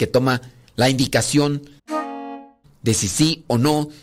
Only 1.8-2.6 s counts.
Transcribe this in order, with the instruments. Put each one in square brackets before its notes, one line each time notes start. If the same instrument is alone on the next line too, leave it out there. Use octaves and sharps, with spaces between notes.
[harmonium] A#3 C#4 [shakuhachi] D#4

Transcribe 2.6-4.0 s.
de si sí o no